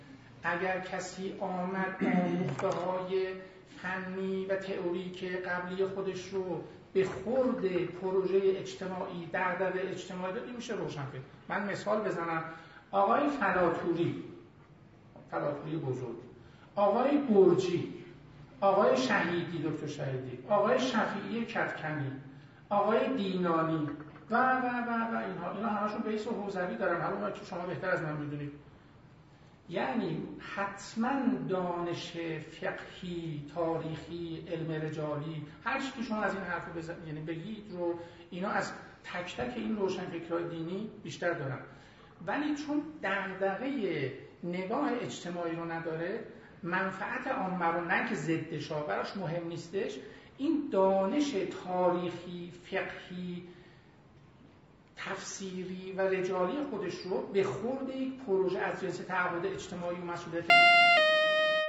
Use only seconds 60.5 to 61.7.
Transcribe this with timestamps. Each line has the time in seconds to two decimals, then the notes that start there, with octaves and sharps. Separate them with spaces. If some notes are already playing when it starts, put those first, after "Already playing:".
Already playing: F5
60.97 D#5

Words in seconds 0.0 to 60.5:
اگر کسی آمد های فنی و که قبلی خودش رو به خورد پروژه اجتماعی در اجتماعی دادی میشه روشن فکر. من مثال بزنم. آقای فلاتوری فلاتوری بزرگ. آقای برجی آقای شهیدی دکتر شهیدی. آقای شفیعی کتکنی. آقای دینانی. و و و و اینها. اینا همشون بیس حوزوی دارن. حالا که شما بهتر از من می‌دونید. یعنی حتما دانش فقهی تاریخی علم رجالی هر چی که شما از این حرف بزن... یعنی بگید رو اینا از تک تک این روشن فکرهای دینی بیشتر دارن. ولی چون دغدغه نگاه اجتماعی رو نداره منفعت عامه رو نه که ضدش براش مهم نیستش این دانش تاریخی فقهی تفسیری و رجالی خودش رو به خورد یک پروژه از جنس تعهد اجتماعی و مسئولیت